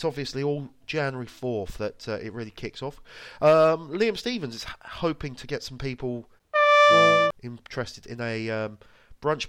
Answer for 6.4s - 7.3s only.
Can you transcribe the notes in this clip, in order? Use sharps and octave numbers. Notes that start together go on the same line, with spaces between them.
D5
A2 E3